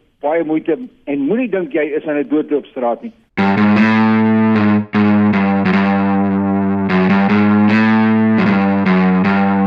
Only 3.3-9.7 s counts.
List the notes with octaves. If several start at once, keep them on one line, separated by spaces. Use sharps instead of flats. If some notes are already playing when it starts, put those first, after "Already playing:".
G2
G#2
A2
G#2
G#2
G2
F#2
G2
F#2
G2
G#2
A2
F#2
G2
F#2
G2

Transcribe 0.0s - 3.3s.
baie moeite en moenie dink jy is in 'n doodloopstraat nie